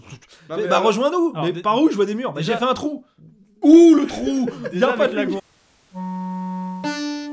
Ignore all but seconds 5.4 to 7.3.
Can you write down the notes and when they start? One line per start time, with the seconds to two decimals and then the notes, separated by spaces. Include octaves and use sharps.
5.94 F#3
6.84 D4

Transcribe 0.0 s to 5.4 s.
Non, Mais mais bah, alors- rejoins-nous. Mais par où je vois des murs? Bah, déjà- j'ai fait un trou. Ouh, le trou Déjà, Y'a pas avec de la lumière.